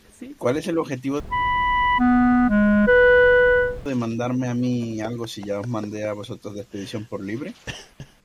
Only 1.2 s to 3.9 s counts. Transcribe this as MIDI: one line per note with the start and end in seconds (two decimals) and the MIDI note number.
1.32 1.95 83
1.99 2.48 59
2.49 2.85 56
2.88 3.75 71